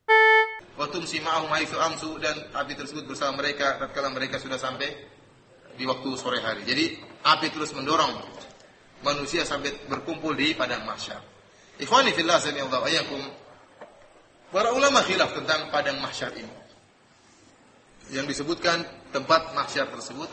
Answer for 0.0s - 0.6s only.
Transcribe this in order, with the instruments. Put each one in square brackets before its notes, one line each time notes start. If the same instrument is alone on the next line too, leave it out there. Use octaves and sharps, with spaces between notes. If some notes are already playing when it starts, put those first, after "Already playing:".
[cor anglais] A4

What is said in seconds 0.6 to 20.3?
wa tumsi ma'ahum haitsu amsu dan api tersebut bersama mereka tatkala mereka sudah sampai di waktu sore hari. Jadi api terus mendorong manusia sampai berkumpul di padang mahsyar. Ikhwani fillah sallallahu ayyakum. Para ulama khilaf tentang padang mahsyar ini. Yang disebutkan tempat mahsyar tersebut